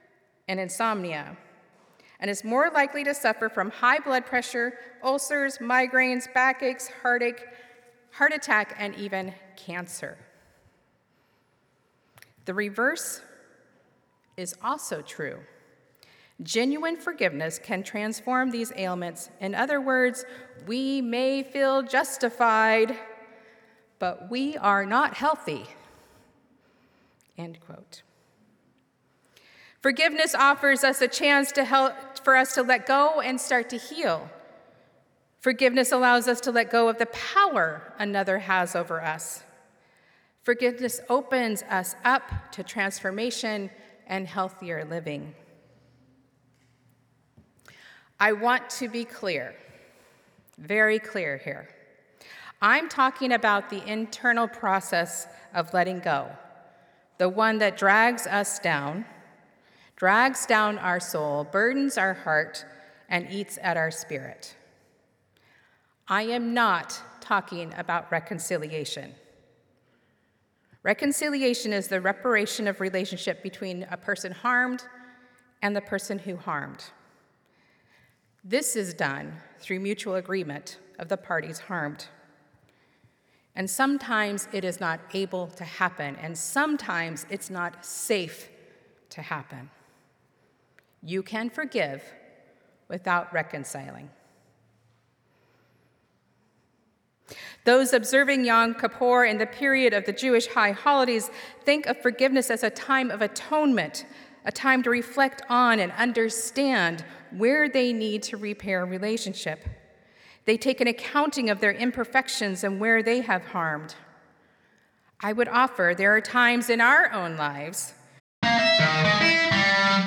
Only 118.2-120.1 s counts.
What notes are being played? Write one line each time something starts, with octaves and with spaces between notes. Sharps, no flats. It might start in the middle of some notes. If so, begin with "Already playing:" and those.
A#3
E5
D#3
G#3
E4
G3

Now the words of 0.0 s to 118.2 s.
and insomnia, and is more likely to suffer from high blood pressure, ulcers, migraines, backaches, heartache, heart attack, and even cancer. The reverse is also true. Genuine forgiveness can transform these ailments. In other words, we may feel justified, but we are not healthy. End quote. Forgiveness offers us a chance to help for us to let go and start to heal. Forgiveness allows us to let go of the power another has over us. Forgiveness opens us up to transformation and healthier living. I want to be clear, very clear here. I'm talking about the internal process of letting go, the one that drags us down, drags down our soul, burdens our heart, and eats at our spirit. I am not talking about reconciliation. Reconciliation is the reparation of relationship between a person harmed and the person who harmed. This is done through mutual agreement of the parties harmed. And sometimes it is not able to happen, and sometimes it's not safe to happen. You can forgive without reconciling. Those observing Yom Kippur in the period of the Jewish high holidays think of forgiveness as a time of atonement, a time to reflect on and understand where they need to repair a relationship. They take an accounting of their imperfections and where they have harmed. I would offer there are times in our own lives